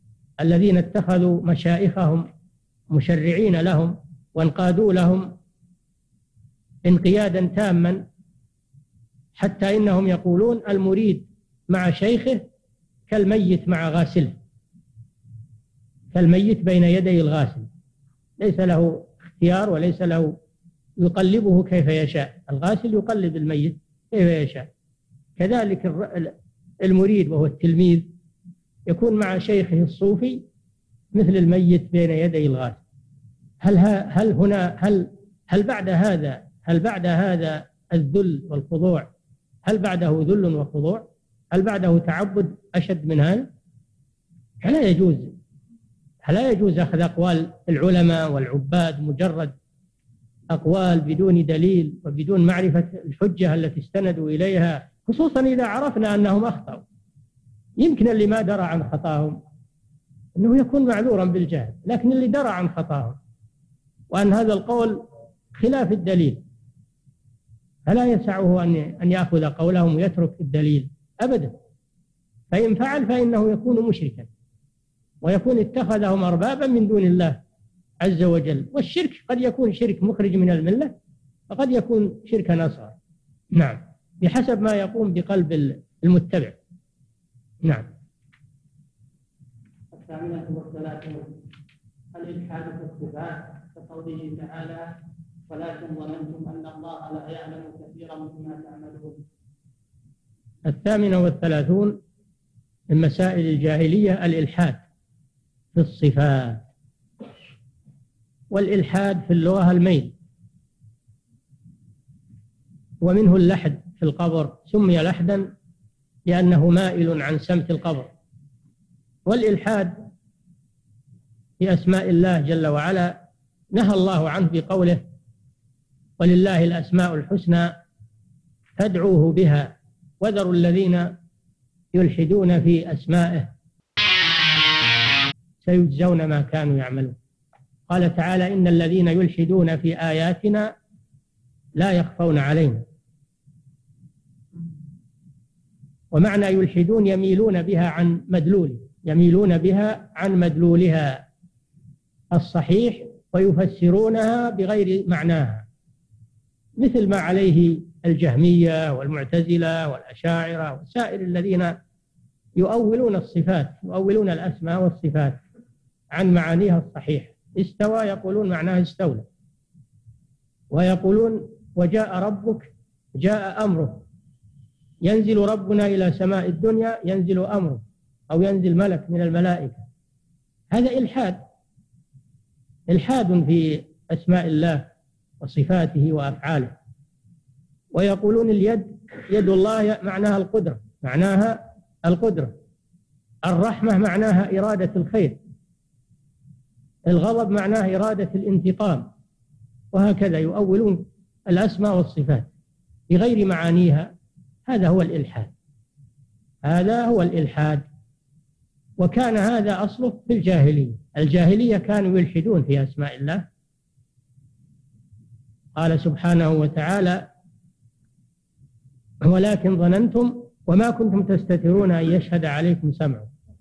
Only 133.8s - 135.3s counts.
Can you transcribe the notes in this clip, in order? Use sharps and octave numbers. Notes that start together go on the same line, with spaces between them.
G#3
F#3
E3
D#3
D#3
A#2
C#3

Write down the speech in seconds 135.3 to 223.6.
سيجزون ما كانوا يعملون. قال تعالى إن الذين يلحدون في آياتنا لا يخفون علينا. ومعنى يلحدون يميلون بها عن مدلول يميلون بها عن مدلولها. الصحيح ويفسرونها بغير معناها. مثل ما عليه الجهمية والمعتزلة والأشاعرة وسائر الذين يؤولون الصفات يؤولون الأسماء والصفات عن معانيها الصحيحة استوى يقولون معناها استولى. ويقولون وجاء ربك جاء أمره. ينزل ربنا إلى سماء الدنيا ينزل أمره أو ينزل ملك من الملائكة. هذا إلحاد إلحاد في أسماء الله وصفاته وأفعاله. ويقولون اليد يد الله معناها القدرة معناها القدرة. الرحمة معناها إرادة الخير. الغضب معناه إرادة الانتقام. وهكذا يؤولون الأسماء والصفات بغير معانيها هذا هو الإلحاد. هذا هو الإلحاد. وكان هذا أصله في الجاهلية. الجاهلية كانوا يلحدون في أسماء الله. قال سبحانه وتعالى ولكن ظننتم وما كنتم تستترون أن يشهد عليكم سمعكم